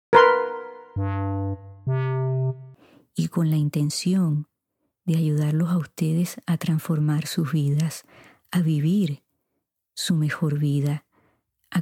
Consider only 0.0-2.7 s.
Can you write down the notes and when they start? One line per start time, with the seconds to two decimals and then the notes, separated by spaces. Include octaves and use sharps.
0.13 A#4 B4 C6
0.96 G2
1.87 C3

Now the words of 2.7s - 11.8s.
y con la intención de ayudarlos a ustedes a transformar sus vidas, a vivir su mejor vida, a